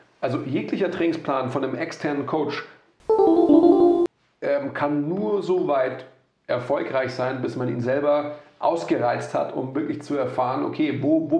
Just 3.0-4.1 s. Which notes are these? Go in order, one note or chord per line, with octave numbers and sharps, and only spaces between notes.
A4
G4
E4
F4
D4
E4
F4
G4
F4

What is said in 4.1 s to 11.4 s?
ähm, kann nur so weit erfolgreich sein, bis man ihn selber ausgereizt hat, um wirklich zu erfahren, okay, wo, wo